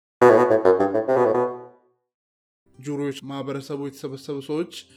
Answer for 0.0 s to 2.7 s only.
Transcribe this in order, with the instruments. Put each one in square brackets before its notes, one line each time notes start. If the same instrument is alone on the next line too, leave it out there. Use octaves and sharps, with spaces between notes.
[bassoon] B2
A2
B2
A2
F#2
G2
A2
C3
B2
A2
B2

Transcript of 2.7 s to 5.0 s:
jury ዎች፣ ማህበረሰቡ የተሰበሰቡ ሰዎች